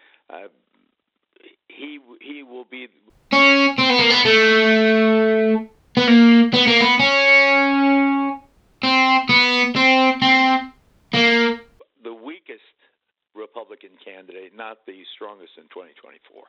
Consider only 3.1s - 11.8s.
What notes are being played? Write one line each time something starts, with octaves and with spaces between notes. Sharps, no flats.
C#4
C4
B3
A#3
B3
A3
B3
A#3
B3
A#3
B3
C#4
C4
B3
C4
C4
A#3